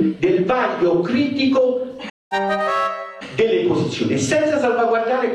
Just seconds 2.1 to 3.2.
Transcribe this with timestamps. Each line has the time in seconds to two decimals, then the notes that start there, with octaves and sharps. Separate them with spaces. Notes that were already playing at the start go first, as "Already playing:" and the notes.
2.32 G3 G5 A#5
2.49 D#5 G5
2.59 D#5
2.66 C#5 E5